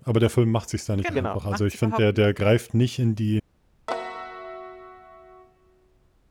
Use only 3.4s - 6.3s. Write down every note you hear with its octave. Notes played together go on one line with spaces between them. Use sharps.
F#3 A#3 F#4 E5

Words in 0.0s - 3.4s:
Aber der Film macht sich da nicht genau. einfach. Also ich finde, der, der greift nicht in die.